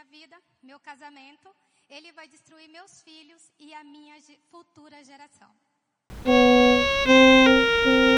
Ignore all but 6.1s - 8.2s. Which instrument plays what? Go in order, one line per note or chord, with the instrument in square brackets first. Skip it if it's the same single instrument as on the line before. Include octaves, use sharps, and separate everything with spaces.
[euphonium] B3 [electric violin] C#5
[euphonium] C4 [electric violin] C5
[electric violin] A#4
[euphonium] C4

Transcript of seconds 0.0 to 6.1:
vida, meu casamento ele vai destruir meus filhos e a minha futura geração.